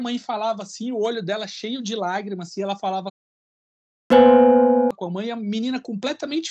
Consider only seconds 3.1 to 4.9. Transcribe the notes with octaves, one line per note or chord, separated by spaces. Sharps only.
A#3 B3 B4 C5 G#5